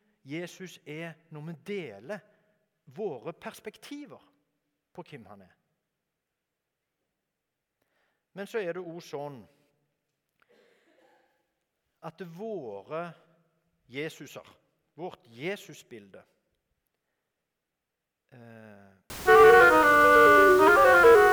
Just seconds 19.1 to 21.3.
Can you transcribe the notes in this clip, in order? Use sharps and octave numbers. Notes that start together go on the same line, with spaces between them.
F#4 A4
G4
F#4 A4
F#4 A#4
F4 B4
D#4
D4
A#4
B4
A#4
G#4
G4
F#4
D#4 G4
F4 G#4
G4 C#5
F#4 C5
F4
E4 A#4
F#4 G#4